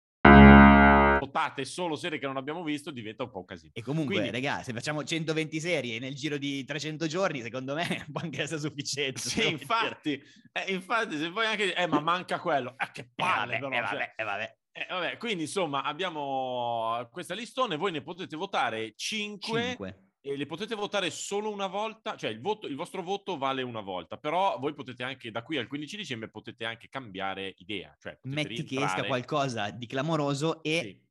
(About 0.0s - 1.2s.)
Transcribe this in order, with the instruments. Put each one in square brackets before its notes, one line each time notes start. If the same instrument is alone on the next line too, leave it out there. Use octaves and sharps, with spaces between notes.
[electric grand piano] C#2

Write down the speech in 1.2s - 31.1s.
votate solo serie che non abbiamo visto diventa un po' un casino. E comunque, Quindi- raga, se facciamo 120 serie nel giro di 300 giorni, secondo me può anche essere sufficiente. Sì, infatti, eh, infatti se poi anche eh ma manca quello, eh che. Eh, palle vabbè, però, eh, cioè. vabbè, eh, vabbè. Eh, vabbè, quindi insomma abbiamo questa listone, voi ne potete votare 5 Cinque. E le potete votare solo una volta, cioè il, voto- il vostro voto vale una volta, però voi potete anche da qui al 15 dicembre potete anche cambiare idea, cioè Metti che rientrare- esca qualcosa di clamoroso e Sì.